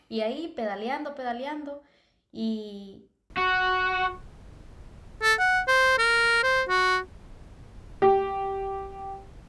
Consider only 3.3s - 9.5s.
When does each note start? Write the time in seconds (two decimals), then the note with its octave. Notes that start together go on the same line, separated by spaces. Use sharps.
3.38 F#4
5.23 A4
5.39 F#5
5.68 C5
5.99 A#4
6.44 C5
6.69 F#4
8.02 G4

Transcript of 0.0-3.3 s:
Y ahí pedaleando, pedaleando. Y,